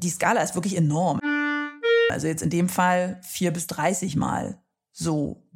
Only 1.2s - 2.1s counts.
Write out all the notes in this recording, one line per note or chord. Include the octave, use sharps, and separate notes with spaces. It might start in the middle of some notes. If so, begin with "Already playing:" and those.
D4
A#4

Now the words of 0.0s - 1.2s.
die Skala ist wirklich enorm.